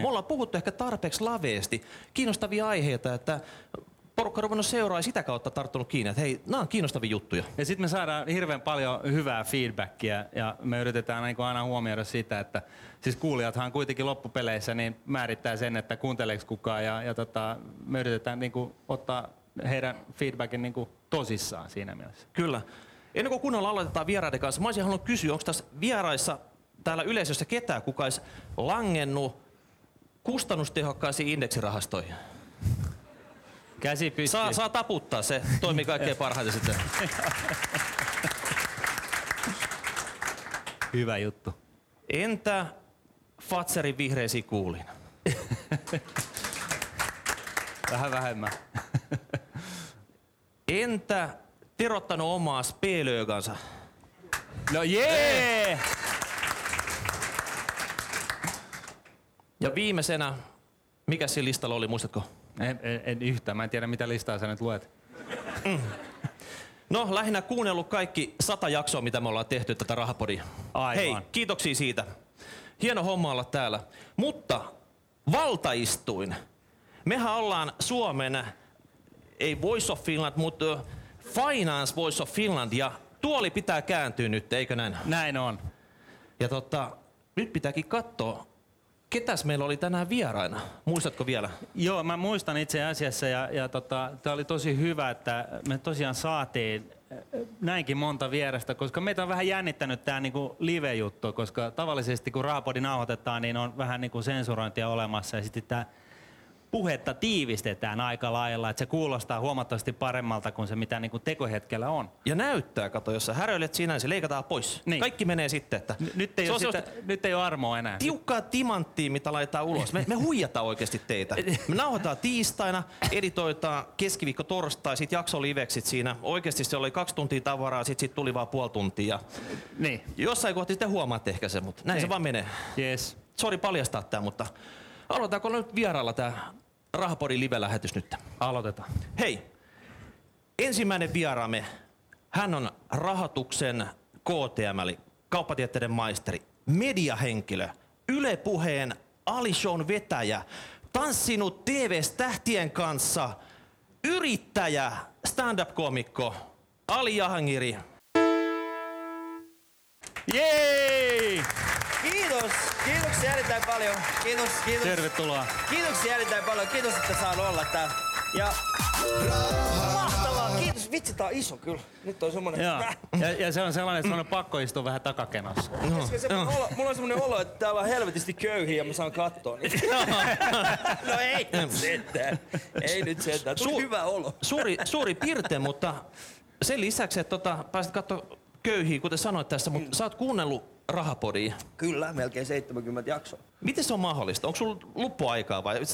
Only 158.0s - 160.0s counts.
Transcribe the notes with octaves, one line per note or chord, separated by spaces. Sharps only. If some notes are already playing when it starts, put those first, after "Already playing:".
E4 A4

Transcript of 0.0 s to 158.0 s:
me ollaan puhuttu ehkä tarpeeksi laveesti kiinnostavia aiheita, että porukka ruvennut seuraa ja sitä kautta tarttunut kiinni, että hei, nämä on kiinnostavia juttuja. Ja sitten me saadaan hirveän paljon hyvää feedbackia ja me yritetään niin aina huomioida sitä, että siis kuulijathan kuitenkin loppupeleissä niin määrittää sen, että kuunteleeko kukaan ja, ja tota, me yritetään niin kuin ottaa heidän feedbackin niin kuin tosissaan siinä mielessä. Kyllä. Ennen kuin kunnolla aloitetaan vieraiden kanssa, mä olisin halunnut kysyä, onko tässä vieraissa täällä yleisössä ketään, kuka olisi langennut kustannustehokkaisiin indeksirahastoihin? Käsi pystyy. Saa, saa taputtaa, se toimii kaikkein parhaiten sitten. Hyvä juttu. Entä Fatserin vihreisiin kuulin? Vähän vähemmän. Entä terottanut omaa spelöökansa? No jee! Ja viimeisenä, mikä siinä listalla oli, muistatko? En, en, en yhtään. Mä en tiedä, mitä listaa sä nyt luet. No, lähinnä kuunnellut kaikki sata jaksoa, mitä me ollaan tehty tätä rahapodia. Aivan. Hei, kiitoksia siitä. Hieno homma olla täällä. Mutta valtaistuin. Mehän ollaan Suomen, ei Voice of Finland, mutta Finance Voice of Finland. Ja tuoli pitää kääntyä nyt, eikö näin? Näin on. Ja tota, nyt pitääkin katsoa, ketäs meillä oli tänään vieraina. Muistatko vielä? Joo, mä muistan itse asiassa ja, ja tota, tämä oli tosi hyvä, että me tosiaan saatiin äh, näinkin monta vierestä, koska meitä on vähän jännittänyt tämä niinku live-juttu, koska tavallisesti kun Rahapodi nauhoitetaan, niin on vähän niinku sensurointia olemassa ja sitten tämä puhetta tiivistetään aika lailla, että se kuulostaa huomattavasti paremmalta kuin se mitä niinku tekohetkellä on. Ja näyttää, kato, jos sä häröilet sinä, niin se leikataan pois. Niin. Kaikki menee sitten. Että N- nyt, ei se ole sitä, nyt ei ole armoa enää. tiukkaa timanttia, mitä laitetaan ulos. Me, me huijataan oikeasti teitä. Me nauhoitetaan tiistaina, editoitaan keskiviikko torstai, sit jakso liveksit siinä. Oikeasti se oli kaksi tuntia tavaraa, sit, sit tuli vaan puoli tuntia. Ja Niin, jossain kohti sitten huomaatte ehkä se, mutta näin Niin. se vaan menee. yes. Sori paljastaa tämä, mutta aloitetaanko nyt vieraalla tämä Rahapodin live-lähetys nyt? Aloitetaan. Hei, ensimmäinen vieraamme, hän on rahoituksen KTM, eli kauppatieteiden maisteri, mediahenkilö, Yle Puheen Alishon vetäjä, tanssinut TV-tähtien kanssa, yrittäjä, stand-up-komikko, Ali Jahangiri.